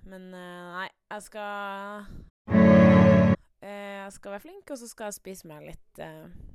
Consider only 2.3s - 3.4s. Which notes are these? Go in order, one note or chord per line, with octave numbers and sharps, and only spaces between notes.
F#2 A2 D3 F#3 A3 C#5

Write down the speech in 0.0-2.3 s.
Men eh, nei, jeg skal